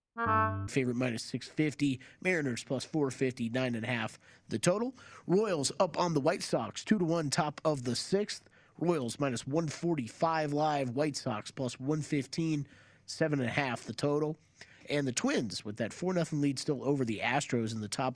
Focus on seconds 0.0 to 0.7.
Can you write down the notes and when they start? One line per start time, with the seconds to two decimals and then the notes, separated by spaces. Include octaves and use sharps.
0.18 A#3
0.26 G2 A3